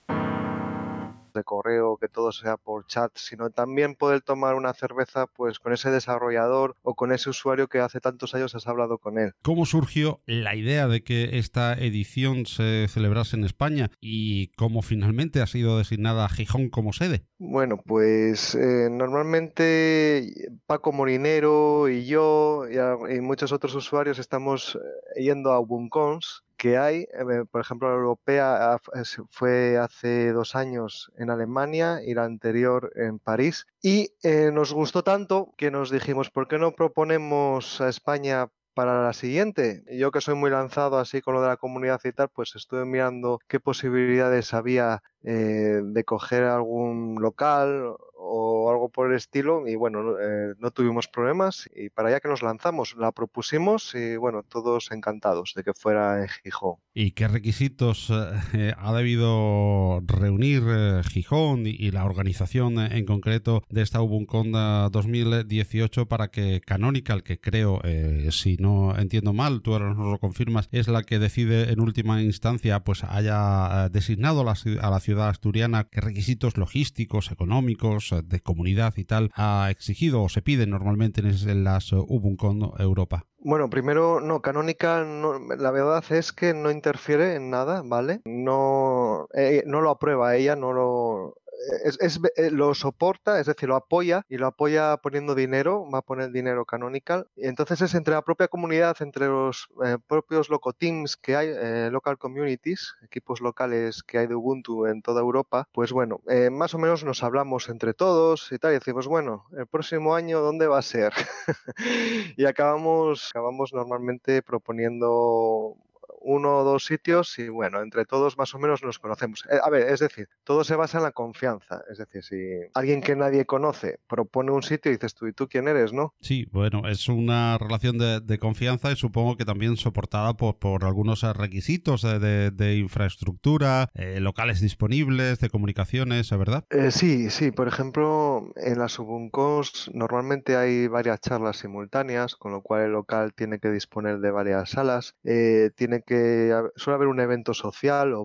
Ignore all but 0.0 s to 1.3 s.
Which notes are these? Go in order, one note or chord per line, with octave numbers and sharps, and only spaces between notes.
F#2 A2 D#3 B3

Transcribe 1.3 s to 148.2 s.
de correo, que todo sea por chats sino también poder tomar una cerveza pues con ese desarrollador o con ese usuario que hace tantos años has hablado con él. ¿Cómo surgió la idea de que esta edición se celebrase en España y cómo finalmente ha sido designada Gijón como sede? Bueno, pues eh, normalmente Paco Morinero y yo y, muchos otros usuarios estamos eh, yendo a Ubuncons que hay. Eh, por ejemplo, la europea fue hace dos años en Alemania y la anterior en París. Y eh, nos gustó tanto que nos dijimos, ¿por qué no proponemos a España para la siguiente. Yo que soy muy lanzado así con lo de la comunidad y tal, pues estuve mirando qué posibilidades había eh, de coger algún local o algo por el estilo y bueno, eh, no tuvimos problemas y para allá que nos lanzamos, la propusimos y bueno, todos encantados de que fuera en Gijón. ¿Y qué requisitos eh, ha debido reunir Gijón y, la organización en concreto de esta UBUNCON 2018 para que Canonical, que creo, si no entiendo mal, tú ahora nos lo confirmas, es la que decide en última instancia, pues haya designado a la ciudad asturiana, qué requisitos logísticos, económicos, de comunidad y tal ha exigido o se piden normalmente en las Ubuncon Europa? Bueno, primero, no, Canónica, la verdad es que no interfiere en nada, ¿vale? No, eh, no lo aprueba ella, no lo, es, eh, lo soporta, es decir, lo apoya y lo apoya poniendo dinero, va a poner dinero canonical. Entonces es entre la propia comunidad, entre los eh, propios loco teams que hay, eh, local communities, equipos locales que hay de Ubuntu en toda Europa, pues bueno, más o menos nos hablamos entre todos y tal, y decimos, bueno, el próximo año, ¿dónde va a ser? y acabamos, acabamos normalmente proponiendo uno o dos sitios y bueno, entre todos más o menos nos conocemos. Eh, a ver, es decir, todo se basa en la confianza. Es decir, si alguien que nadie conoce propone un sitio y dices tú, ¿y tú quién eres, no? Sí, bueno, es una relación de, confianza y supongo que también soportada por, por algunos requisitos de, infraestructura, eh, locales disponibles, de comunicaciones, ¿verdad? Eh, sí, sí. Por ejemplo, en las Ubuncos normalmente hay varias charlas simultáneas, con lo cual el local tiene que disponer de varias salas, tiene que suele haber un evento social o